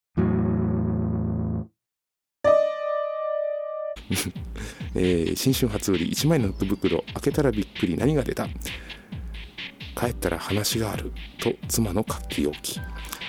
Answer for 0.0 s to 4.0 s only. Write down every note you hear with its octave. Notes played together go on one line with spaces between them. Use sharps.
E2 A2 F#3
D5 D#5